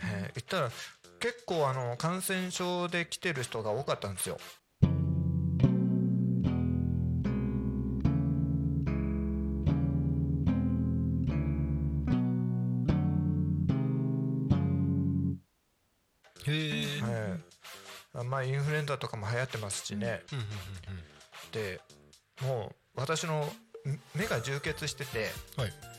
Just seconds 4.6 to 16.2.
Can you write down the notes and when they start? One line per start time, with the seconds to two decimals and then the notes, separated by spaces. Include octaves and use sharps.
4.82 F2 C#3 E3
5.63 B2 F#3 A3 C4
6.44 E2 B2 G#3
7.24 C2 B2 G#3
8.05 D#2 C#3 E3 A3
8.86 C#2 C#3 E3 G#3
9.66 D#2 C#3 E3 G3
10.46 E2 B2 G#3 C4
11.27 D2 C#3 E3
12.07 B2 F#3 B3
12.88 F2 D3 F#3 A3
13.69 C3 D#3 G#3
14.50 F#2 C#3 F3 G#3